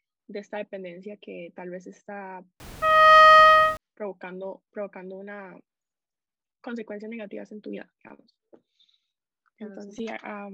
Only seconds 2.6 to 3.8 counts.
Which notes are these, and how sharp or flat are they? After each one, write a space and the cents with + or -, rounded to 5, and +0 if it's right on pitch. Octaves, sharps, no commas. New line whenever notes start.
D#5 +15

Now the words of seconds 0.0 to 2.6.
de esta dependencia que tal vez está